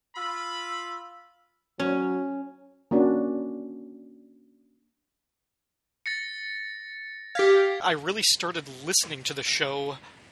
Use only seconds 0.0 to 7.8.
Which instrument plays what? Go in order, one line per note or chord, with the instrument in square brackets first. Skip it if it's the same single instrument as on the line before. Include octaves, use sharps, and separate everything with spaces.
[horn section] F4 B5 [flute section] E6
[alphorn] F#3 [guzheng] C#4
[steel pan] A#3 C#4 D4 F#4
[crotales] A6 A#6 C#7
[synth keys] G4 F5 [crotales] G#6 B6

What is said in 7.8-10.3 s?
I really started listening to the show